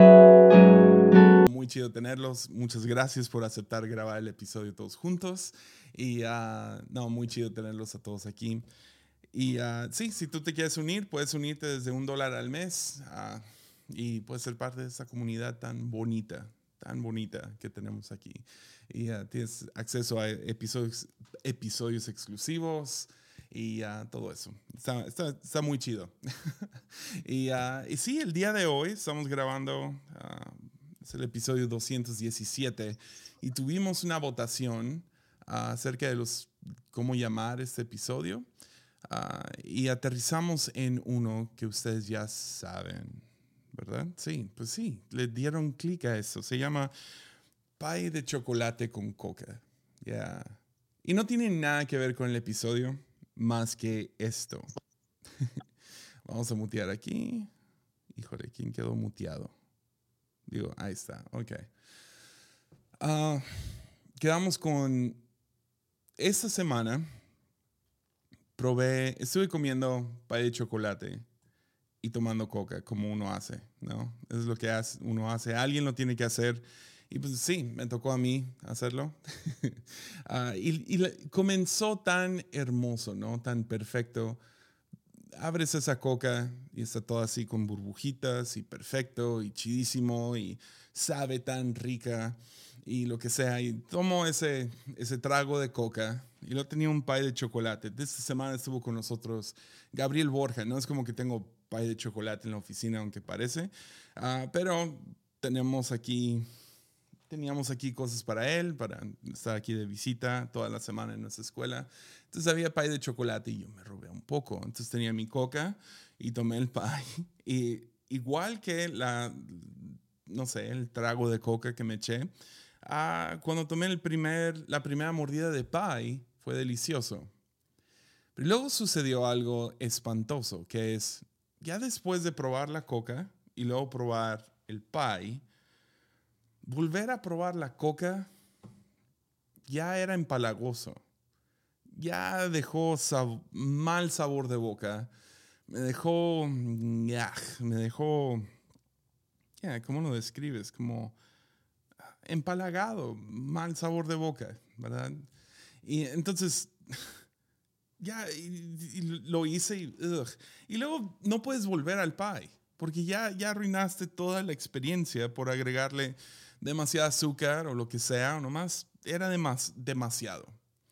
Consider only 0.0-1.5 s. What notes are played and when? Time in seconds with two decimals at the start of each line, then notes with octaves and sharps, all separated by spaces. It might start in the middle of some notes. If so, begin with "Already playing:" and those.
Already playing: F#3 C#4 G#4 B4 E5
0.50 G#2 F#3 C#4 G#4
1.12 F#3 B3 F#4 A4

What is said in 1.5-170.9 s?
muy chido tenerlos. Muchas gracias por aceptar grabar el episodio todos juntos. Y ah, no, muy chido tenerlos a todos aquí. Y ah, sí, si tú te quieres unir, puedes unirte desde un dólar al mes y puedes ser parte de esta comunidad tan bonita, tan bonita que tenemos aquí. Y tienes acceso a episodios, episodios exclusivos y ah, todo eso. Está, está, está muy chido. y, ah, y sí, el día de hoy estamos grabando, ah, es el episodio 217 y tuvimos una votación ah, acerca de los cómo llamar este episodio. Y aterrizamos en uno que ustedes ya saben, ¿verdad? Sí, pues sí, le dieron clic a eso. Se llama Pie de chocolate con coca. Ya. Y no tiene nada que ver con el episodio más que esto. Vamos a mutear aquí. Híjole, ¿quién quedó muteado? Digo, ahí está, ok. Ah, quedamos con esta semana probé, estuve comiendo pay de chocolate y tomando coca, como uno hace, ¿no? Es lo que hace, uno hace. Alguien lo tiene que hacer. Y pues sí, me tocó a mí hacerlo. Ah, y y comenzó tan hermoso, ¿no? Tan perfecto. Abres esa coca y está todo así con burbujitas y perfecto y chidísimo y sabe tan rica y lo que sea. Y tomo ese, ese trago de coca y lo tenía un pie de chocolate. Esta semana estuvo con nosotros Gabriel Borja. No es como que tengo pie de chocolate en la oficina, aunque parece. Ah, pero tenemos aquí teníamos aquí cosas para él, para estar aquí de visita toda la semana en nuestra escuela. Entonces había pie de chocolate y yo me robé un poco. Entonces tenía mi coca y tomé el pie. Y igual que la, no sé, el trago de coca que me eché, ah, cuando tomé el primer, la primera mordida de pie, fue delicioso. Pero luego sucedió algo espantoso, que es, ya después de probar la coca y luego probar el pie, volver a probar la coca ya era empalagoso. Ya dejó mal sabor de boca. Me dejó. ya, me dejó. ¿Cómo lo describes? Como empalagado, mal sabor de boca, ¿verdad? Y entonces. Ya, lo hice y, y luego no puedes volver al pie, porque ya, ya arruinaste toda la experiencia por agregarle demasiado azúcar o lo que sea, nomás era demas, demasiado.